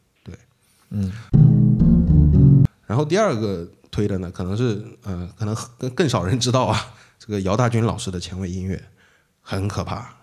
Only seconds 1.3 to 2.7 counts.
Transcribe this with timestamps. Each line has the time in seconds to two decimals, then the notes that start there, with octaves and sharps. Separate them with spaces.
1.33 B2 D#3 G#3
1.79 D1 A1 F3 A#3
2.07 D2 D3
2.33 A#2 C#3 F#3